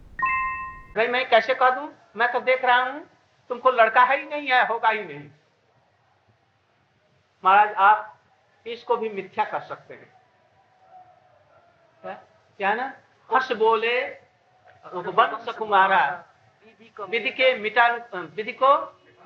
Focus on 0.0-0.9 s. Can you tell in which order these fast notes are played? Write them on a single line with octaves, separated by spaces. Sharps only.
A#6 C6 E7 C7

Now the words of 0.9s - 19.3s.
भाई मैं कैसे कह दू? मैं तो देख रहा हूँ तुमको लड़का है ही नहीं है होगा ही नहीं। महाराज आप इसको भी मिथ्या कर सकते हैं। क्या ना? हर्ष बोले वंश कुमारा विधि के मिटा विधि को